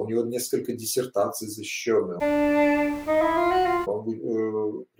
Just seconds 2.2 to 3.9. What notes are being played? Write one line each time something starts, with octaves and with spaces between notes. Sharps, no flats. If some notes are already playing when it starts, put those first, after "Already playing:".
Already playing: D4
D#4
E4
F4
F#4
F4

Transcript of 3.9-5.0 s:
Он э,